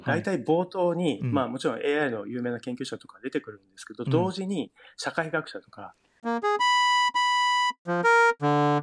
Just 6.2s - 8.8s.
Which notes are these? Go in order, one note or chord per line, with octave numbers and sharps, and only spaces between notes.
A#3
G#4
B5
B5
F3
A#4
D3